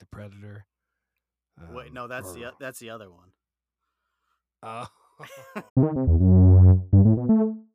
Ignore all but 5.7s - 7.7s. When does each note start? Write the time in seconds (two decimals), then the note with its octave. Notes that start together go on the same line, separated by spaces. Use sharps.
5.77 C3
5.83 D#3
5.96 C3
6.07 E2
6.20 F#2
6.93 G2
7.05 A2
7.17 B2
7.29 A3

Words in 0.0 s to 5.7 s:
the predator. Wait, Um, no, that's the or- o- that's the other one. Oh,